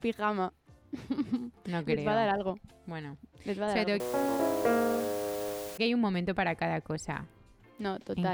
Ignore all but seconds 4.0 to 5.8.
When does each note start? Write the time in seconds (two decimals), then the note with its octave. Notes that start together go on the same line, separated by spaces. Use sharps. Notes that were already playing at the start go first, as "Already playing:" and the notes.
Already playing: B2
4.14 C#4
4.28 A#2
4.39 G#2 E4
4.65 A#3